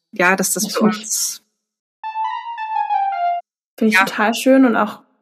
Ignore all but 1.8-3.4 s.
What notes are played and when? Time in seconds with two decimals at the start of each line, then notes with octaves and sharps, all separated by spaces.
2.03 A5
2.24 B5
2.30 A#5
2.58 A5
2.75 G#5
2.90 G#5
2.94 G5
3.12 F5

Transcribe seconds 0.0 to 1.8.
ja, dass das, das für uns